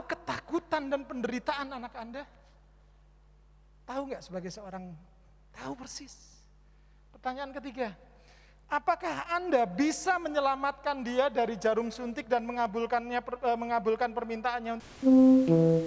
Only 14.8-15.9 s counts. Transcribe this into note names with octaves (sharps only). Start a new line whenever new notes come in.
C4
E3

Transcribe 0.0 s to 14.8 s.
ketakutan dan penderitaan anak Anda? Tahu nggak sebagai seorang, tahu persis. Pertanyaan ketiga, Apakah Anda bisa menyelamatkan dia dari jarum suntik dan mengabulkannya eh, mengabulkan permintaannya